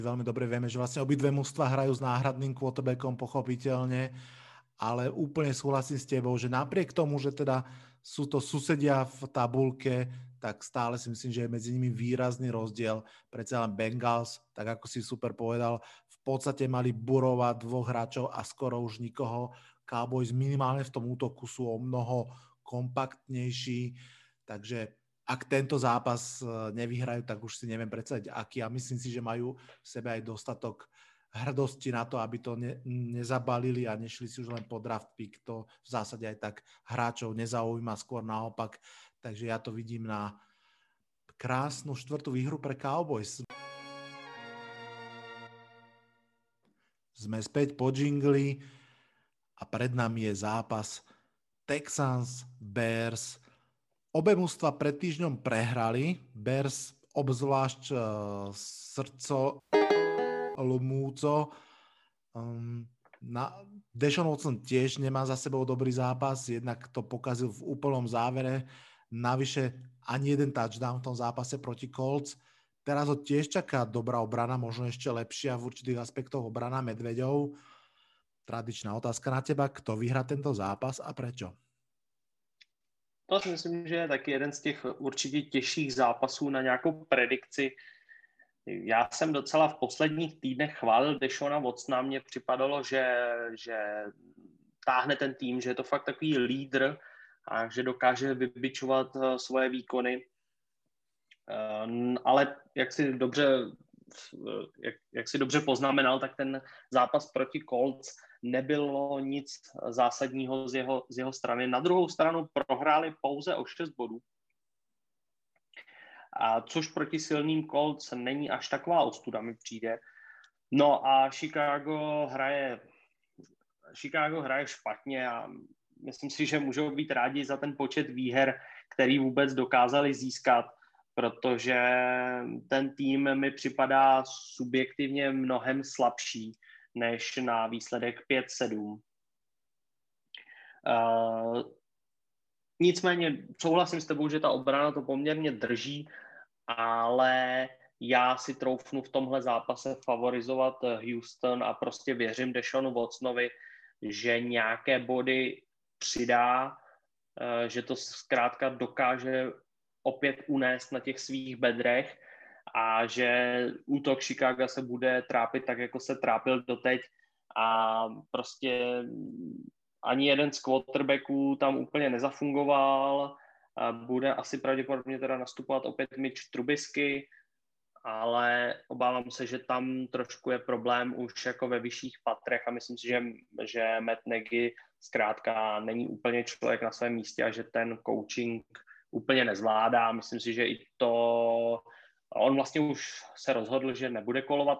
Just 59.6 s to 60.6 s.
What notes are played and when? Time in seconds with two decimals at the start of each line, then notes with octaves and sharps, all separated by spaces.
59.73 D#4 G#4
59.81 G4
59.90 G#4
59.95 E3
60.18 B3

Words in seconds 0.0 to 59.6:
veľmi dobre vieme, že vlastne obidve mužstva hrajú s náhradným quarterbackom pochopiteľne ale úplne súhlasím s tebou, že napriek tomu, že teda sú to susedia v tabulke, tak stále si myslím, že je medzi nimi výrazný rozdiel. Predsa len Bengals, tak ako si super povedal, v podstate mali burovať dvoch hráčov a skoro už nikoho. Cowboys minimálne v tom útoku sú o mnoho kompaktnejší, takže ak tento zápas e, nevyhrajú, tak už si neviem predstaviť, aký. A myslím si, že majú v sebe aj dostatok hrdosti na to, aby to ne, nezabalili a nešli si už len po draft pick. To v zásade aj tak hráčov nezaujíma, skôr naopak. Takže ja to vidím na krásnu štvrtú výhru pre Cowboys. Sme späť po džingli a pred nami je zápas Texans, Bears, Obe mužstva pred týždňom prehrali. Bears obzvlášť uh, srdco